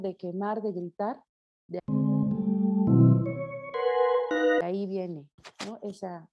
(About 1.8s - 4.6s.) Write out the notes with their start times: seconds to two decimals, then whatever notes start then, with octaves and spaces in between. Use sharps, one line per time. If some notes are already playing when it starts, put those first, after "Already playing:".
1.88 D3 G#3 C4
2.31 G3 A3
2.87 B2 D#3 F#3 C4 E4
3.26 C#5
3.74 A#4 B4 F#5 G#5 C6
4.31 D#4 B4 F5 F#6 A#6